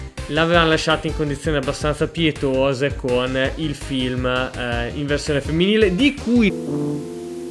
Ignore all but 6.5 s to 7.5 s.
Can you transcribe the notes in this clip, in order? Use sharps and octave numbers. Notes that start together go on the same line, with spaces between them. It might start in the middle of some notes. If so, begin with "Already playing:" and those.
Already playing: F2 E3 B3 F4 A4
F2 D3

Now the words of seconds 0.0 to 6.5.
l'avevano lasciata in condizioni abbastanza pietose con il film eh, in versione femminile di cui